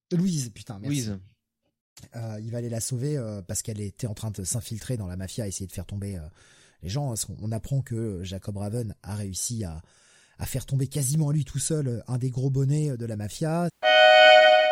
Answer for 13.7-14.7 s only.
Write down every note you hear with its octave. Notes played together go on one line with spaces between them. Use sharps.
D#5 F#5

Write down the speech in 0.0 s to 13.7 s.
Louise, putain, merci. Louise. Euh, il va aller la sauver euh, parce qu'elle était en train de s'infiltrer dans la mafia, essayer de faire tomber euh, les gens. On apprend que Jacob Raven a réussi à, faire tomber quasiment lui tout seul un des gros bonnets de la mafia.